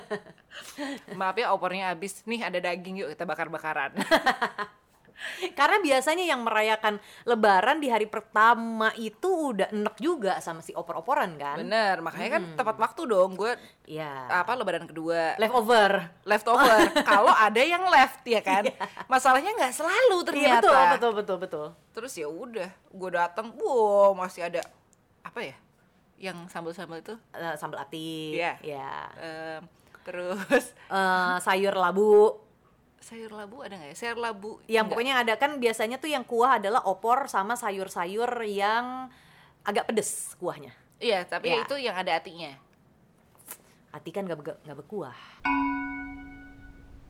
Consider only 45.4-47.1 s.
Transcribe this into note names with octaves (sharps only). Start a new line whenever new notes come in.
C#4 F#5 A5 B5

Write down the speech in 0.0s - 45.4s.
Maaf ya opornya habis nih ada daging yuk kita bakar bakaran karena biasanya yang merayakan lebaran di hari pertama itu udah enek juga sama si opor-oporan kan? Bener makanya kan tepat waktu dong gue Iya. apa lebaran kedua. Leftover. Leftover. Kalau ada yang left ya kan? Masalahnya nggak selalu iya ternyata. betul betul betul betul. Terus ya udah gue datang wow masih ada apa ya yang sambal-sambal itu? Eh, sambal ati Iya. ya Em, terus? Eh, sayur labu sayur labu ada nggak ya sayur labu yang Nggak. pokoknya ada kan biasanya tuh yang kuah adalah opor sama sayur-sayur yang agak pedes kuahnya iya tapi Ya. itu yang ada atinya ati kan nggak nggak berkuah